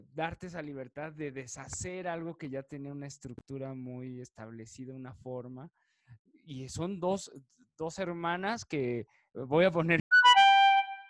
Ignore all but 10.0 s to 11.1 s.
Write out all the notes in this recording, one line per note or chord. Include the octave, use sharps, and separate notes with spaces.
F#6
B5
G5